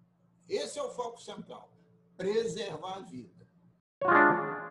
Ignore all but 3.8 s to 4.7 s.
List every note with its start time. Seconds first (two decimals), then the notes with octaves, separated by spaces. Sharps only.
4.01 C#5
4.05 F#4
4.08 F4
4.11 G#3
4.15 D4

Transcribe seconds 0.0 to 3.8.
Esse é o foco central: preservar a vida.